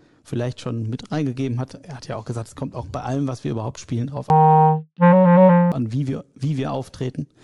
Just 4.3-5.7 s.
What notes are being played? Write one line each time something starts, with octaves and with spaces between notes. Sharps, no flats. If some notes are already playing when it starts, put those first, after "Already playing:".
Already playing: D#3
F3
F#3
F3
F#3
F3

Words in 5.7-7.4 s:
an, wie wir, wie wir auftreten.